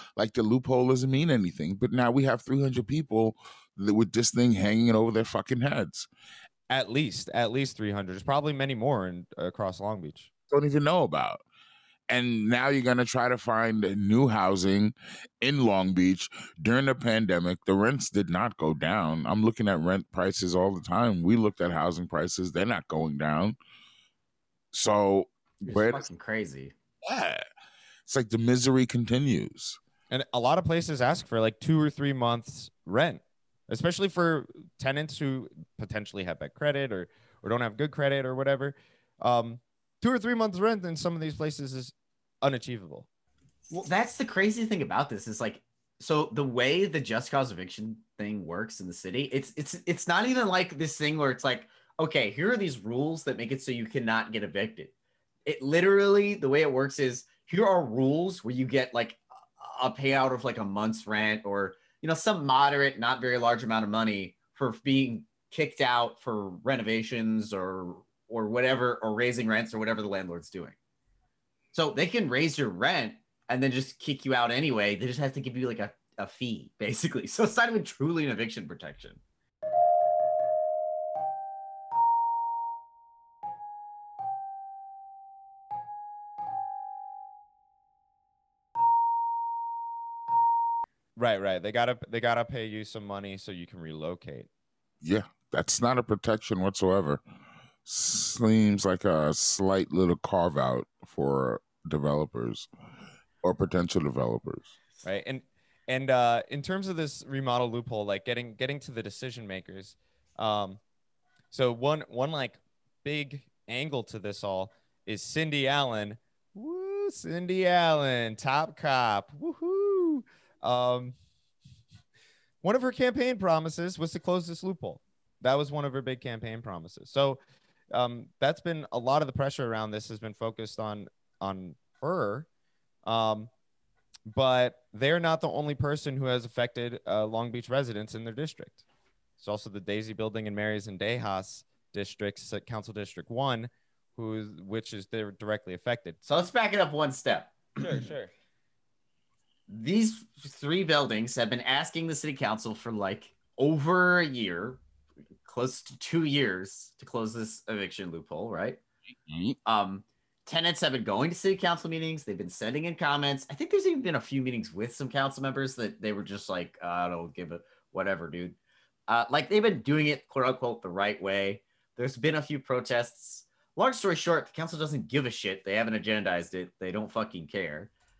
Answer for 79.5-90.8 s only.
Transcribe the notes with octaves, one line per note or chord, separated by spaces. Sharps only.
D#5
F5
D#5
D#5
D#5
D#5
G5
A#5
G#5
G5
G#5
G#5
G5
A#5
A#5